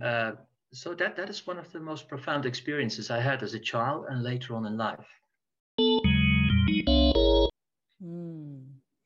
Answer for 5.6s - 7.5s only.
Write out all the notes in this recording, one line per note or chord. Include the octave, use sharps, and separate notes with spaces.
B3 A4 A5
D#2 C#3 F#3 G#3
F2 A#2 G3
F#3 G#3 D#4
C2 B3 D4 C#5 E5 F5
G#1 E4 G#4 A#4 C#5 A#5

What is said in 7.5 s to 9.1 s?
Mm.